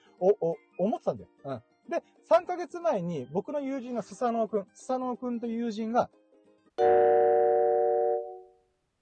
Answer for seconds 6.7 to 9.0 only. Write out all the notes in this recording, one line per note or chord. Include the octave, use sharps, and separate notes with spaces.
F#4 A#4 D5 F#5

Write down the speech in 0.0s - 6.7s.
お、お、思ってたんだよ。うん。で、3ヶ月前に僕の友人がスサノオくん、スサノオくんという友人が、